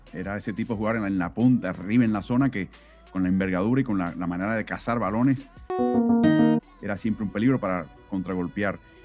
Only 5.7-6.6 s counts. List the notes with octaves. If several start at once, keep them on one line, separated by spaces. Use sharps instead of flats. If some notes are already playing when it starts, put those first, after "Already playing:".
Already playing: F#4
B3
A#3
A#3
D#3 D#4
A#3